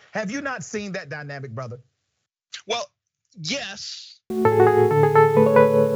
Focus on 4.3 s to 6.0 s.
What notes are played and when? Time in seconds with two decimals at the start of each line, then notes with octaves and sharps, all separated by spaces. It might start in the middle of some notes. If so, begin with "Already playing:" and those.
Already playing: A3 F#4
4.45 A2 A4
4.52 G#4
4.60 F#4
4.67 G#4
4.91 D3 A4
5.03 G#4
5.16 A4
5.37 A3 B4
5.46 C#5
5.56 B4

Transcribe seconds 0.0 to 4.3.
Have you not seen that dynamic, brother? Well, yes.